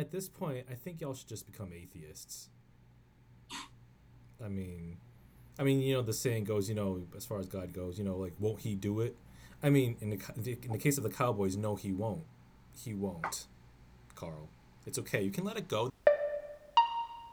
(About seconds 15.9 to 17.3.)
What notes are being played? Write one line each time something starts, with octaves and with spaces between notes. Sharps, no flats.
D5
A#5